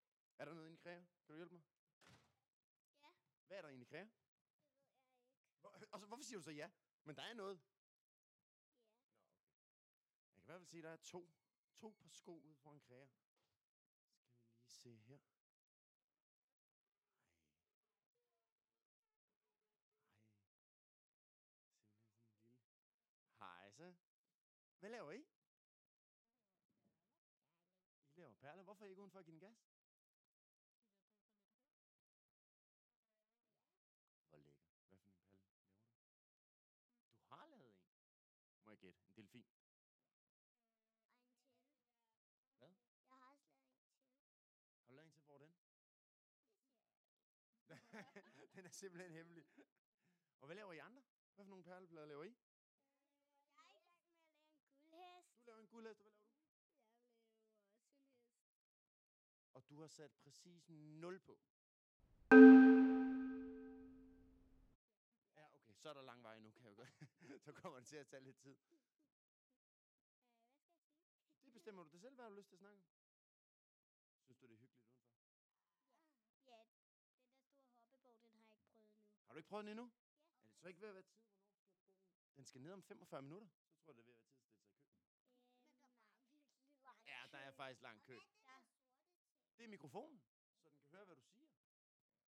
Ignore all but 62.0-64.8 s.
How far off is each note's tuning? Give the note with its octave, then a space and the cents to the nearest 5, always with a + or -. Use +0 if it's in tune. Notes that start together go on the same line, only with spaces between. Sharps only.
C4 +0 A4 +0